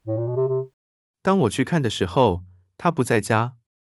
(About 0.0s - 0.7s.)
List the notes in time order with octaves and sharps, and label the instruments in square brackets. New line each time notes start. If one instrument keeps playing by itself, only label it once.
[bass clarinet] A2
A#2
B2
C3
C3